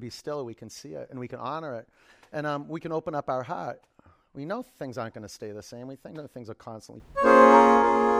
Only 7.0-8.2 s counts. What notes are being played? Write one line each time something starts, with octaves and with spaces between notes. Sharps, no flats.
C#5
A#3 C#4 F4 G#4 C5
A#4
A#3 F4 G#4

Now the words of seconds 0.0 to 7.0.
be still, we can see it and we can honor it. And um, we can open up our heart. We know things aren't going to stay the same. We think that things are constantly